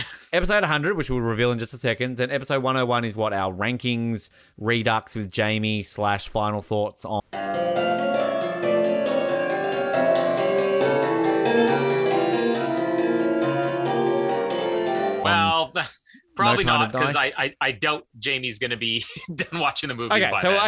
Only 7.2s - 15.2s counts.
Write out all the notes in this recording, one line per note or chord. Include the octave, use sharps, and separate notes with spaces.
G2 F5
F3
A3 F5
C#4
D5
G2 E5
F3
A3 D5
C#4
F2 C#5
D3
G3
F5
C#4
F2 E5
D3
G3 C#5
C#4
C#3 A4
E3
G3
A#3
A4
C#3 G4
E3
E4
G3 F4
A#3
C#3 E4
F3
A#3
C#4
C#3 F4
F3
A#3 G4
C#4
G2 A#4
F3
A4
A3
G4
G2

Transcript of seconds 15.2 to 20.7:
well, probably Time not because I, I I doubt Jamie's to be done watching the movies. okay, by so then.